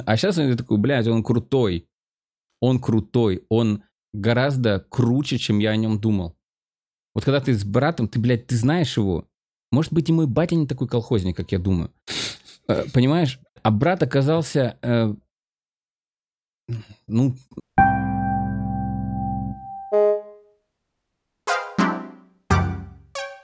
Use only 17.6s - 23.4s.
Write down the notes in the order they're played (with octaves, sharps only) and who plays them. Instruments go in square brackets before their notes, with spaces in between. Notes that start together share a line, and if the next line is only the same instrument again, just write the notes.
[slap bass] C2 A2 C3 [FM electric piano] G5
[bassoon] G#3
[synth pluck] G#4 B4 C5 D#5 F5 G5
F#3 G#3 C4 D4 E4 G4
C#2 F#2 F3 G4 F#5 D6
C#5 G5